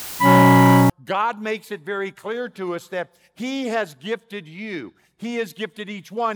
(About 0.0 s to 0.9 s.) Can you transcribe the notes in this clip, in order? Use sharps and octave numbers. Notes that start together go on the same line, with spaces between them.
B2 F#3 C#4 B5